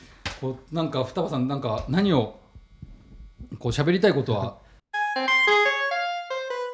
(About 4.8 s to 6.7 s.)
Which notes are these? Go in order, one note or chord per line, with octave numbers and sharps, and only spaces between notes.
G#5
C4
C6
G#4
C#5
F5
C5
B4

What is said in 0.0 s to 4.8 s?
こうなんか双葉さんなんか何をこう喋りたいことは